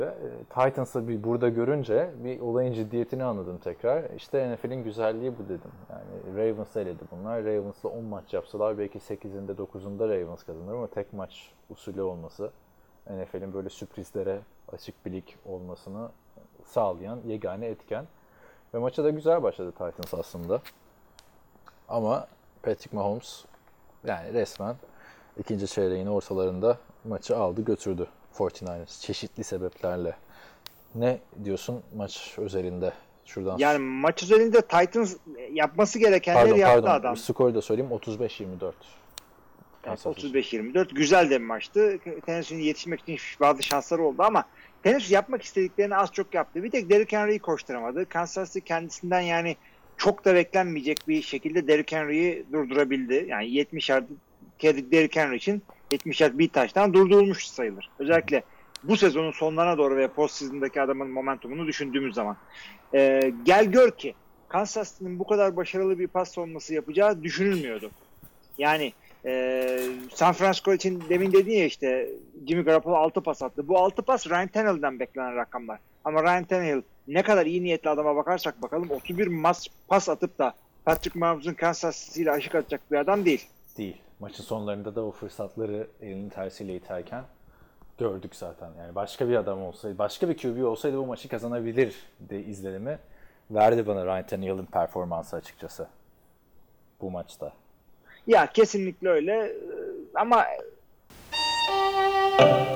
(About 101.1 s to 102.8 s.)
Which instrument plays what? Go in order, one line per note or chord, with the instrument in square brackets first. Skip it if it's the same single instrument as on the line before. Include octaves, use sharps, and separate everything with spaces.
[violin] A#5
G4
[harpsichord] C3 D4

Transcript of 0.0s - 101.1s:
e, Titans'ı bir burada görünce bir olayın ciddiyetini anladım tekrar. İşte NFL'in güzelliği bu dedim. Yani Ravens eledi bunlar. Ravens'la 10 maç yapsalar belki 8'inde 9'unda Ravens kazanır ama tek maç usulü olması NFL'in böyle sürprizlere açık bir lig olmasını sağlayan yegane etken. Ve maça da güzel başladı Titans aslında. Ama Patrick Mahomes yani resmen ikinci çeyreğin ortalarında maçı aldı götürdü 49ers çeşitli sebeplerle. Ne diyorsun maç özelinde? Şuradan Yani maç üzerinde Titans yapması gerekenleri pardon, yaptı pardon. adam. Skoru da söyleyeyim 35-24. Evet, Kansas City. 35-24 güzel de bir maçtı. Tennessee'nin yetişmek için bazı şansları oldu ama Tennessee yapmak istediklerini az çok yaptı. Bir tek Derrick Henry'i koşturamadı. Kansas City kendisinden yani çok da beklenmeyecek bir şekilde Derrick Henry'i durdurabildi. Yani 70 yard Derrick Henry için 70 yard bir taştan durdurulmuş sayılır. Özellikle bu sezonun sonlarına doğru ve postseason'daki adamın momentumunu düşündüğümüz zaman. Ee, gel gör ki Kansas City'nin bu kadar başarılı bir pas savunması yapacağı düşünülmüyordu. Yani ee, San Francisco için demin dedin ya işte Jimmy Garoppolo 6 pas attı. Bu 6 pas Ryan Tannehill'den beklenen rakamlar. Ama Ryan Tannehill ne kadar iyi niyetli adama bakarsak bakalım 31 mas pas atıp da Patrick Mahomes'un Kansas City ile aşık atacak bir adam değil. Değil. Maçın sonlarında da o fırsatları elinin tersiyle iterken gördük zaten. Yani başka bir adam olsaydı, başka bir QB olsaydı bu maçı kazanabilir de izlenimi verdi bana Ryan Tannehill'in performansı açıkçası bu maçta. Ya kesinlikle öyle Ee, ama